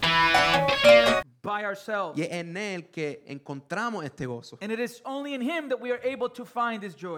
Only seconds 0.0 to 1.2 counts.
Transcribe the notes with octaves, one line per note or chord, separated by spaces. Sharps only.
E3 E4
D4 E4 F#5
C#4
C5 C#5
A#3 F4 D5
C#4 F#4 D#5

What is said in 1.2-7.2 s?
by ourselves. Y es en Él que encontramos este gozo. And it is only in him that we are able to find this joy.